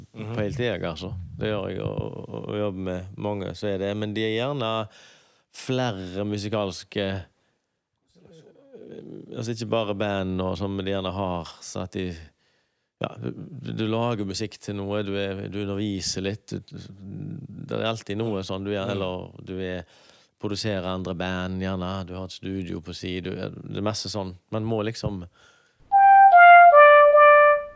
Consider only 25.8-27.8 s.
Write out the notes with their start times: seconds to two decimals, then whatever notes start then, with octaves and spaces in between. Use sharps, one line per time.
25.92 G5
26.32 F5
26.72 D5
27.13 D5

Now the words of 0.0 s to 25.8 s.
Mhm. på heltid, altså. Det gjør jeg, og, og, og jobber med mange, så er det. Men de er gjerne flere musikalske Altså ikke bare band og sånn, men de gjerne har så at de ja, du, du lager musikk til noe, du, er, du underviser litt. Du, det er alltid noe sånn du er, eller du er produserer andre band, gjerne. Du har et studio på si. Du, det er masse sånn. Man må liksom